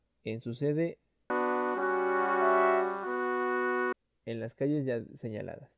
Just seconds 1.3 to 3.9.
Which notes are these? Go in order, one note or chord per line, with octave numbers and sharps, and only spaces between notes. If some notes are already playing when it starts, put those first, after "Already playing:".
Already playing: B3 D4 F#4
G3 C#4 F#4
E5
B3 F#4